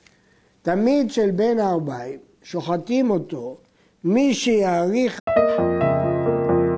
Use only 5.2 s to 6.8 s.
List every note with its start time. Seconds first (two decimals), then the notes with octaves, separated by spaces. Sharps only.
5.27 E5
5.36 A#3 D#5
5.58 F2
5.81 C#3 E5
6.03 F3
6.26 A#3
6.49 F2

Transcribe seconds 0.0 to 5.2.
תמיד של בין הארבעים, שוחטים אותו, מי שיאריך